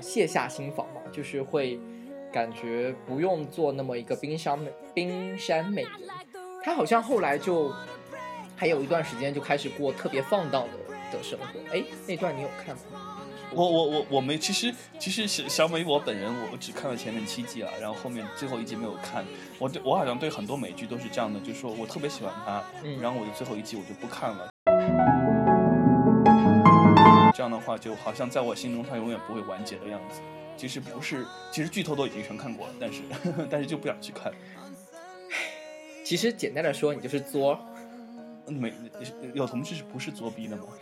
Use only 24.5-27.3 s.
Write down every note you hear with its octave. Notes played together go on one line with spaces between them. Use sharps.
F#3 E5
E2
F#5
C3 G#5
A3
F#3 G#5
E2
C3
A3
A3 G#5
G#2
E3 C6
G#2
A5
A3 C6